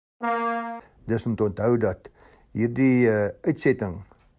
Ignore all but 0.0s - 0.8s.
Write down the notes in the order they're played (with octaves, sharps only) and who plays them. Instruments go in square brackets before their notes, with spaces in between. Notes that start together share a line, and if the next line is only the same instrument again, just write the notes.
[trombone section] A#3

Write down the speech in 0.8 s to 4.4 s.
Dis om te onthou dat hierdie uh, uitsetting